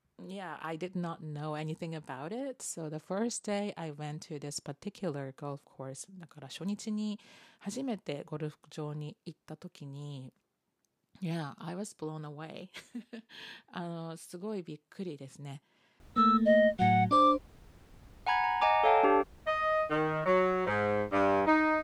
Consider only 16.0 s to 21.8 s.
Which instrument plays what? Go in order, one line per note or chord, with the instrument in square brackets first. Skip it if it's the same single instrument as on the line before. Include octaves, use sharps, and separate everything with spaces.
[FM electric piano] A3 A#3 [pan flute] E6
[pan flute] D#5
[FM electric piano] A2 F#3 [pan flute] F#5
[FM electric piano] D4 C5 [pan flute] D6
[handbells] F#5 G#5 A#5 B5 G#6
A#5
D#5 F#5 G#5 A#5 D6
A4 C#5 F5 G5 A5
D4 G4
[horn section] D#5
D#3
F#3
G#2
G2
D#4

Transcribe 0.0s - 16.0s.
yeah, I did not know anything about it. So the first day I went to this particular golf course だから初日に 初めてゴルフ場に行った時に Yeah, I was blown away. あの、すごいびっくりですね。